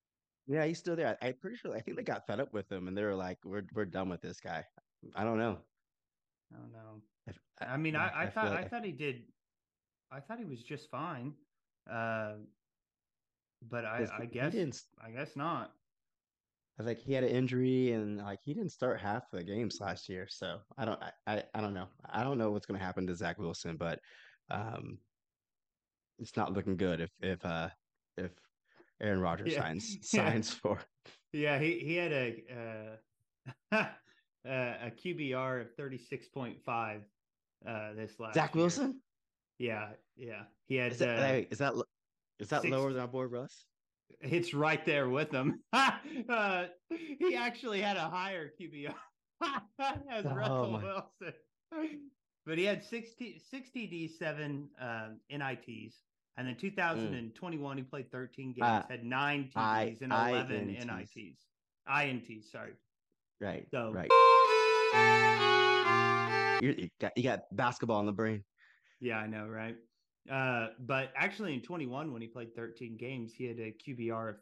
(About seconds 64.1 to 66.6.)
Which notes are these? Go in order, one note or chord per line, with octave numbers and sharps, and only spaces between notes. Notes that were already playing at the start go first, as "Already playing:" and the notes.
Already playing: A#4 C5
A4 B4
A#2 G4 A4
F#4 G#4
A#2 F4 G4
G4 A4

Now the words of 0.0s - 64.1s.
Yeah, he's still there. I, am pretty sure. I think they got fed up with him, and they were like, "We're we're done with this guy." I don't know. I don't know. I, I mean, I, I, thought like I thought he did. I thought he was just fine. Uh, but I, I guess I guess not. I think he had an injury and like he didn't start half the games last year. So I don't I, I, I don't know. I don't know what's gonna happen to Zach Wilson, but um it's not looking good if if uh if Aaron Rodgers yeah. signs signs for. Yeah, he he had a uh, a QBR of thirty six point five uh, this last. Zach year. Wilson. Yeah, yeah, he had. Is that, uh, is that is that six, lower than our boy Russ? It's right there with him. uh, he actually had a higher QBR as oh, Russell my. Wilson, but he had 60, 60 D7 uh, NITs. And then 2021, mm. he played 13 games, uh, had nine TDs I, and 11 INTs. NITs. INTs, sorry. Right. So, right.